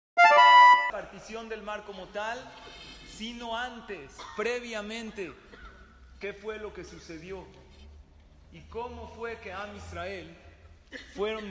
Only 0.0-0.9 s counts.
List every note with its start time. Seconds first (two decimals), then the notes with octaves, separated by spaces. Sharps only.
0.18 F5
0.24 A5
0.31 D5
0.37 B5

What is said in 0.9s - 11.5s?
partición del mar como tal, sino antes, previamente, qué fue lo que sucedió y cómo fue que Am Israel fueron